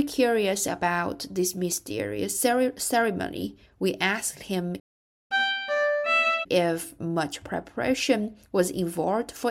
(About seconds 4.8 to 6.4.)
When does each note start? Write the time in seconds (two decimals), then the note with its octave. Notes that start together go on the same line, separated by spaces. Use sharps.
5.32 G5
5.69 D5
6.06 E5